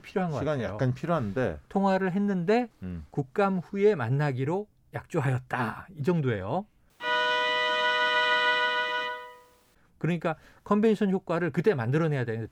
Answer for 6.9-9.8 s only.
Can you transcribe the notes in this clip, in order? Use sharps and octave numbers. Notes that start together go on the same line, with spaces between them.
B4 D#5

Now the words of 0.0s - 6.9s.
필요한 것 시간이 같아요. 시간이 약간 필요한데 통화를 했는데 음. 국감 후에 만나기로 약조하였다 이 정도예요.